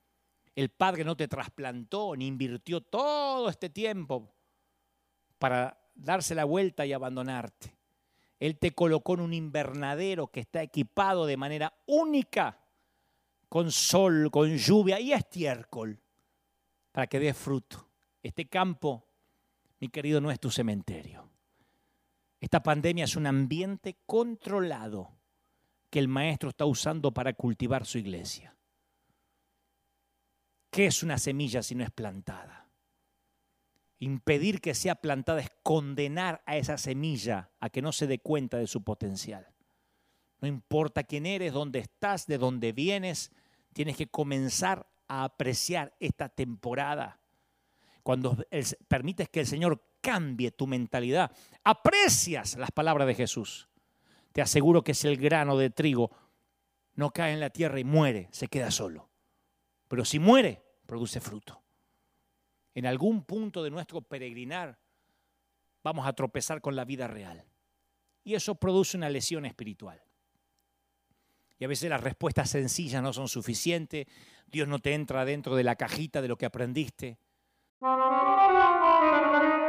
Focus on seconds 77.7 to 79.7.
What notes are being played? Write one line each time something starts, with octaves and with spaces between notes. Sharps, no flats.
C4
C4
C#4
G4
G4
F#4
F4
E4
D#4
D4
C#4
D4
D#4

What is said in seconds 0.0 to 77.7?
El Padre no te trasplantó ni invirtió todo este tiempo para darse la vuelta y abandonarte. Él te colocó en un invernadero que está equipado de manera única, con sol, con lluvia y estiércol, para que dé fruto. Este campo, mi querido, no es tu cementerio. Esta pandemia es un ambiente controlado que el maestro está usando para cultivar su iglesia. ¿Qué es una semilla si no es plantada? Impedir que sea plantada es condenar a esa semilla a que no se dé cuenta de su potencial. No importa quién eres, dónde estás, de dónde vienes, tienes que comenzar a apreciar esta temporada. Cuando permites que el Señor cambie tu mentalidad. Aprecias las palabras de Jesús. Te aseguro que si el grano de trigo no cae en la tierra y muere, se queda solo. Pero si muere, produce fruto. En algún punto de nuestro peregrinar vamos a tropezar con la vida real. Y eso produce una lesión espiritual. Y a veces las respuestas sencillas no son suficientes. Dios no te entra dentro de la cajita de lo que aprendiste